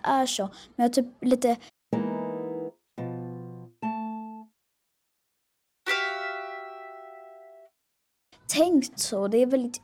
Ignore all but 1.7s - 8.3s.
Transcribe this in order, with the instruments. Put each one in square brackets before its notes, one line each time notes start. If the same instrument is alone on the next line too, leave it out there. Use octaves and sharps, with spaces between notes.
[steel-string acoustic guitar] E3 G#3 A#3 B3 D#4 E4
B2 F3
A3 A5
[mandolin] F#4 G4 E5 F5